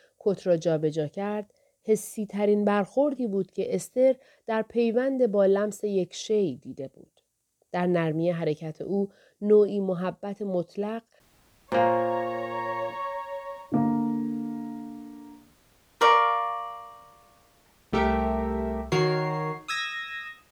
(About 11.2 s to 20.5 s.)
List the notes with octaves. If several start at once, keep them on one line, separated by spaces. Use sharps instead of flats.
A#2 A#3 C5 C#5 A#5
D3 A#3
A#4 D5 F5 C#6
C2 A3 G4 A#4 E5
D#3 F#4 A#4 C#5 C7
D#6 E6 G#6 A#6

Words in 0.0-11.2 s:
کت را جابجا کرد حسی ترین برخوردی بود که استر در پیوند با لمس یک شی دیده بود. در نرمی حرکت او نوعی محبت مطلق